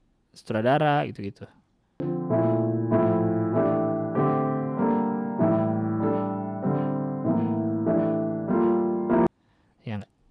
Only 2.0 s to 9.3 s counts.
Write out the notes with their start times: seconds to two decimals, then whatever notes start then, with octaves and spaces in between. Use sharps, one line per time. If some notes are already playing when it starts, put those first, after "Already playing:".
Already playing: D3 F3 C4 F4
2.30 A#2 A3 E4
2.91 A2 F3 A3 E4
3.53 E3 A3 D4 G4
4.15 D3 A3 C4 G4
4.77 G3 A#3 D4 A4
5.39 A2 E3 G3
6.00 G3 D4 A4
6.62 D3 G3 C4
7.24 A2 E3 A#3
7.86 E3 A3 D4 G4
8.48 G3 A#3 F4 A4
9.09 F3 A#3 E4 G4